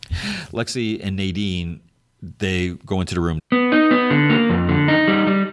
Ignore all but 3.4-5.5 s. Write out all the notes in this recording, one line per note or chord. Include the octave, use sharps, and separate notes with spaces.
B3
D#4
B3
D3
A#3
F2
D3
D#4
G3
G3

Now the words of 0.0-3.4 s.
Lexi and Nadine, they go into the room.